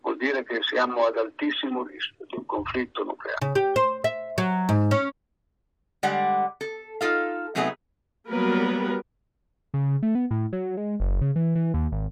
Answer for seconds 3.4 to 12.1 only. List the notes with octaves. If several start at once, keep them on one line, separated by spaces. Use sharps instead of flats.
C#3
G4
C5
E5
F#3
G#2
C#4
D3 G3 G#3 D5 F#5
A4
D#4 F4 A4 F5
C3 F#3 A3 B3 D#4 G#4
F#3 G3 A#3 B3 A#4 B4
C#3
A3
B3
A2
F#3
G#3
F#1
C#3
E3
E3
D#2
G#1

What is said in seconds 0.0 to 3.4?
Vuol dire che siamo ad altissimo rischio di un conflitto